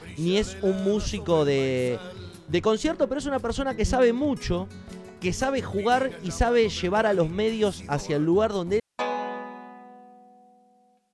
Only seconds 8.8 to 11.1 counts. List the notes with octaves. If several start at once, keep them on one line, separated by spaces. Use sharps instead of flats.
F#3 G#3 B3